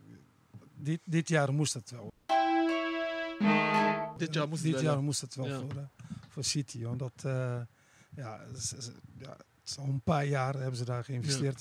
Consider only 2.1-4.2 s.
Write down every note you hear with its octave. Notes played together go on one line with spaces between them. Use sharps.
E4 G5 C6
C#5
D#3 G#3 A3
E4 F#4 A4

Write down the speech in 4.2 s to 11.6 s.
Dit jaar moest het dit wel, jaar ja. moest het wel voor, eh, voor City. Omdat, eh, ja, ja, het is al een paar jaar hebben ze daar geïnvesteerd.